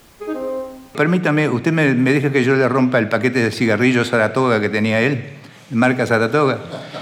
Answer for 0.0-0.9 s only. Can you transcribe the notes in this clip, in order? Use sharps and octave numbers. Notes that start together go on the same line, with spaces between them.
G#4
D#4
C4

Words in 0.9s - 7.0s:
permítame, usted me, me deja que yo le rompa el paquete de cigarrillos Saratoga que tenía él, marca Saratoga.